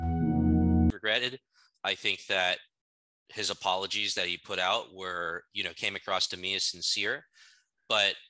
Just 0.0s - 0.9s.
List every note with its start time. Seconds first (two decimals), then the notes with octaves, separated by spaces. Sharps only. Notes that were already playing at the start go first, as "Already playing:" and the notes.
Already playing: E2 F#5
0.20 C3 F3 A#3 D#4
0.49 E2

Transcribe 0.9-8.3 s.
regretted. I think that his apologies that he put out were, you know, came across to me as sincere, but